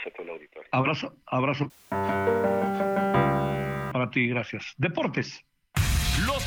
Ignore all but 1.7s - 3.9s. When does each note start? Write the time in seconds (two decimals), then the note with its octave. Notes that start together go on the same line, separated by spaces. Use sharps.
1.92 G2
2.09 G2
2.27 A#3
2.44 G3
2.62 G3
2.80 G3
2.96 G3
3.14 C#2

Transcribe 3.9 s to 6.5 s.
para ti, gracias. Deportes. Los